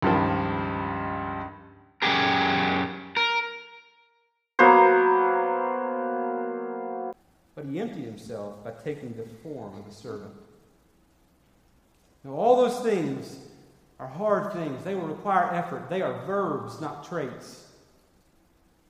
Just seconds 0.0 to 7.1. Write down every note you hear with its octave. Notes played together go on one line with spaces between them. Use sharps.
C#2 G2 D#3 F3
F#2 E3 C#4 G4 G#4 A#4
A#4
F#3 A#3 B3 C5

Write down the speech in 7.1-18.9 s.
but he emptied himself by taking the form of a servant. Now, all those things are hard things. They will require effort. They are verbs, not traits.